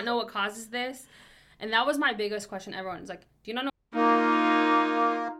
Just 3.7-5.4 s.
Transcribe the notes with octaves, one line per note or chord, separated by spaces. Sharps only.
A#3 D#4 F4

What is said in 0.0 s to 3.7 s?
know what causes this?" And that was my biggest question. Everyone's like, "Do you not know